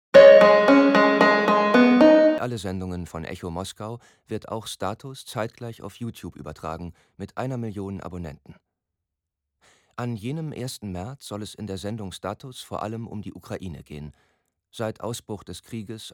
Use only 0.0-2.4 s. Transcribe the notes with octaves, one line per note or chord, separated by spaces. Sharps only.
G#3 C#5 D#5
G#3
C#4
G#3
G#3
G#3
B3
D#4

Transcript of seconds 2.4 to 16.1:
alle Sendungen von Echo Moskau wird auch Status zeitgleich auf YouTube übertragen mit einer Million Abonnenten. An jenem 1. März soll es in der Sendung Status vor allem um die Ukraine gehen. Seit Ausbruch des Krieges